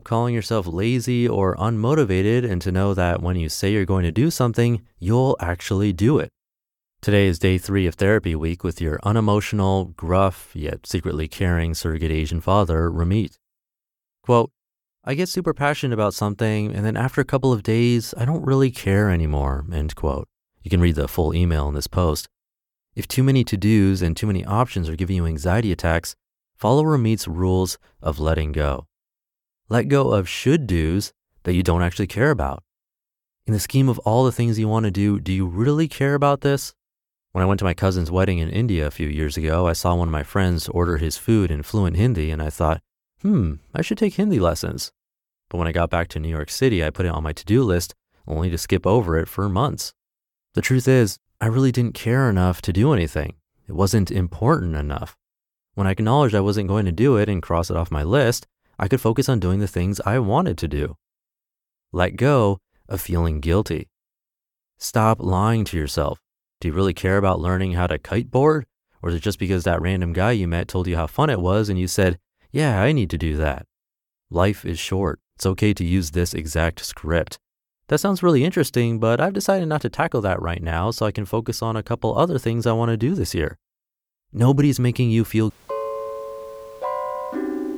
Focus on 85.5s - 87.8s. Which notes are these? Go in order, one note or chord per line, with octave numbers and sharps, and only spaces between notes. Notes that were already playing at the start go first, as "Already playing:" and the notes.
A4 C#5 C6
C5 D5 F#5 B5 C6
C4 C#4 D#4 F#4 G4